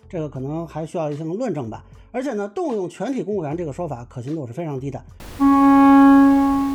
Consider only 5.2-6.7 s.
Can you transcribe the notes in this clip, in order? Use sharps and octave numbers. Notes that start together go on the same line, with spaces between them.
C#4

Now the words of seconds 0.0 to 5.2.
这个可能还需要一些论证吧。而且呢，动用全体公务员这个说法可信度是非常低的。